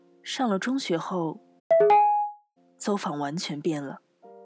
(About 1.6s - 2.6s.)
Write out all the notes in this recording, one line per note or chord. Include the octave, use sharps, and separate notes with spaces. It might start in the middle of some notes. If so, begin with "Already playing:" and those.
E5
G#4
G#5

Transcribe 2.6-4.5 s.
邹访完全变了。